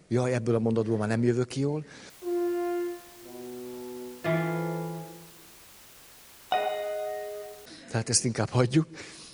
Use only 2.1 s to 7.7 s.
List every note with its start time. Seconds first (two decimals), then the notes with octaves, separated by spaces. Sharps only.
2.23 F4
3.24 B2
4.24 E3 F4 A4 B4 C5
6.52 G#4 D#5 F#5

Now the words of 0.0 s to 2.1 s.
Jaj, ebből a mondatból már nem jövök ki jól,